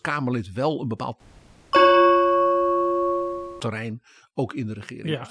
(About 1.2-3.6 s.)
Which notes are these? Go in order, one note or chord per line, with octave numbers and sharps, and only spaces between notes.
F4 C#5 C#6